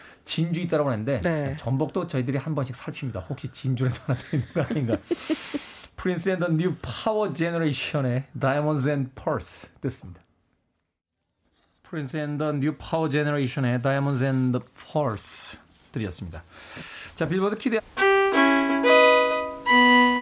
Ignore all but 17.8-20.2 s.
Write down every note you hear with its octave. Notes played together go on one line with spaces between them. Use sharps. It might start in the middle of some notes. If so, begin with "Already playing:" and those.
G4
C#4 E4
B4 D#5
B3 B5